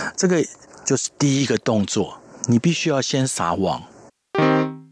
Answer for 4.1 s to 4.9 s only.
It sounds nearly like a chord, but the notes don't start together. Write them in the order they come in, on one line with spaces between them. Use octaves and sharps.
G4 D#3 C4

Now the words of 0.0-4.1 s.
这个就是第一个动作，你必须要先撒网，